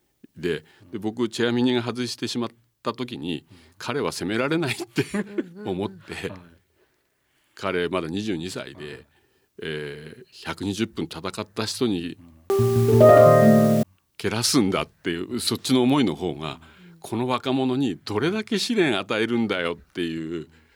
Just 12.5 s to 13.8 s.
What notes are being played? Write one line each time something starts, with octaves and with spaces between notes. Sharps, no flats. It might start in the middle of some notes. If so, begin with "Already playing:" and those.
Already playing: G4
A#2
A#2
A4
A#2 G4
C5 D#5
A#2 D5 F5
C5 D#5
D#3
A3
A3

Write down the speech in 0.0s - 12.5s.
でで僕チェアミニが外してしまった時に彼は責められないって思って 彼まだ22歳で、えー、120分戦った人に